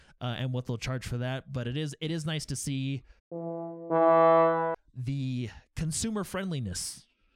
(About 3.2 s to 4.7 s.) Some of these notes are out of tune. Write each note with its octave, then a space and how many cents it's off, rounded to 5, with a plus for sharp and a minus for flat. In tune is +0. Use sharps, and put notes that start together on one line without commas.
E3 +25
E3 -5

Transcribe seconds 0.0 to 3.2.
uh, and what they'll charge for that. But it is it is nice to see